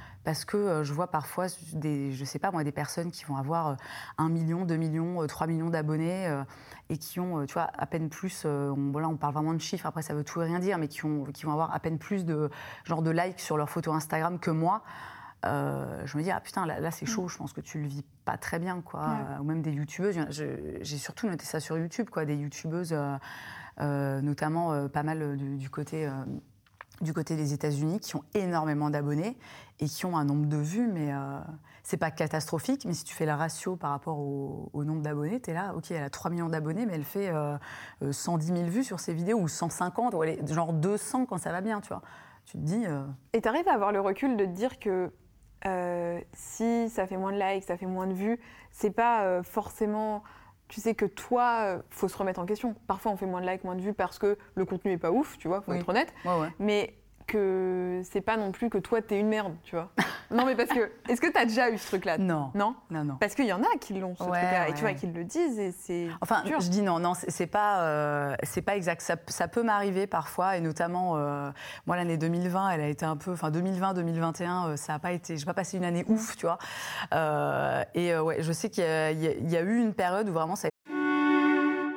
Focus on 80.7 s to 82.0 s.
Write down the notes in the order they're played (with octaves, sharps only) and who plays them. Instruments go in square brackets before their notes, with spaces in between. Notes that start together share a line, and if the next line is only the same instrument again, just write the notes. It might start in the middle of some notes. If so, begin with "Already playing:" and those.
[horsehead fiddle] D4 F#4